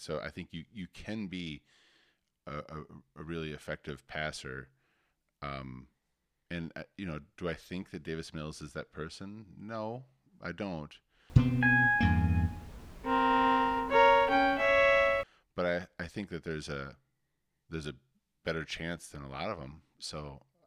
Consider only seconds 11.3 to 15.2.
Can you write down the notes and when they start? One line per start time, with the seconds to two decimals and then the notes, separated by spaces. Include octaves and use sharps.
11.36 B2 B3 C4
11.63 G#5
12.00 E2 G2 A#3
13.05 C4 A#4
13.90 A#4 C#5
14.30 C#4 G5
14.59 C#5 E5